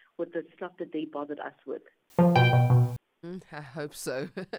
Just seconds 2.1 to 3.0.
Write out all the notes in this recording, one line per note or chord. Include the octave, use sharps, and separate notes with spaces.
F3
B2 G5
B2
B2